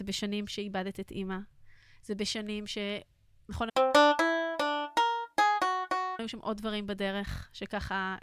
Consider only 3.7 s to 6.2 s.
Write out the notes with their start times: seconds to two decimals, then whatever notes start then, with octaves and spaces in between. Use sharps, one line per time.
3.76 C4
3.95 D4
4.19 E4
4.59 D4
4.97 A#4
5.38 G#4
5.62 F#4
5.91 F#4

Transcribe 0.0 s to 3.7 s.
בשנים שאיבדת את אימא, זה בשנים ש... נכון,